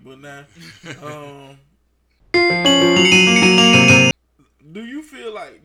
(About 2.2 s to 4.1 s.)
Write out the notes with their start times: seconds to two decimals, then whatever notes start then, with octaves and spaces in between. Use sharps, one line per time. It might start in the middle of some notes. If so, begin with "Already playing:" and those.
2.34 F4 C7
2.50 F3
2.65 C#4 F#7
2.81 F3
2.96 F#3 F7
3.05 C#7
3.12 F#3 D#7
3.27 A#3
3.36 C#7
3.42 F#3 D#7
3.58 A#3 F7
3.73 C3 D#7
3.88 C3 D#7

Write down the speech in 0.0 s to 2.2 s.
But now, um,